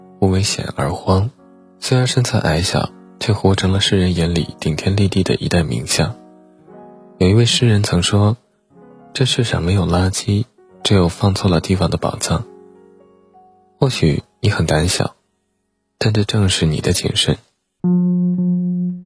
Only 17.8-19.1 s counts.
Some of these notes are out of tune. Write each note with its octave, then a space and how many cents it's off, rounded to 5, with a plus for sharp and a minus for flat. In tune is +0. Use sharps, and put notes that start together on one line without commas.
F3 +35
F3 +35